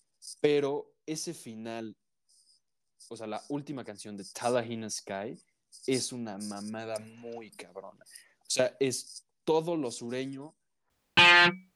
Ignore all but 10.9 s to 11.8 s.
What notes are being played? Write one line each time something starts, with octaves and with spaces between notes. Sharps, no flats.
F3